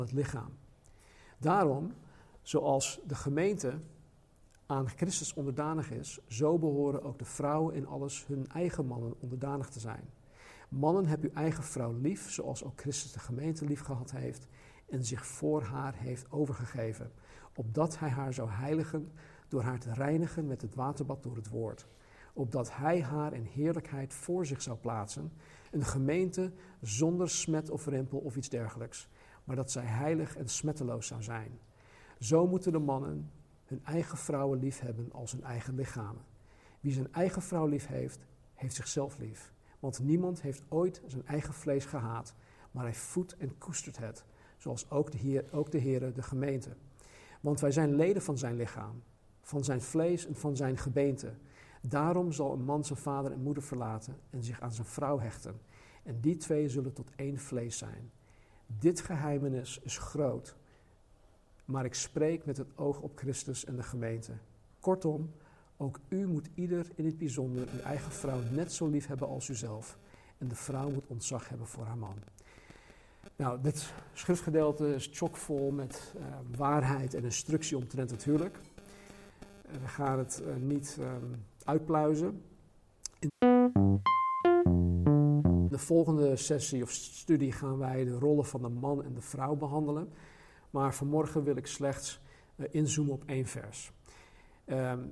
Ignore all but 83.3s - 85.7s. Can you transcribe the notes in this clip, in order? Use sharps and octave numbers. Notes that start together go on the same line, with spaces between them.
B3
G2
C6
F4
F2
D3
F2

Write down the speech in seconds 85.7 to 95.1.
de volgende sessie of studie gaan wij de rollen van de man en de vrouw behandelen. Maar vanmorgen wil ik slechts inzoomen op één vers. Um,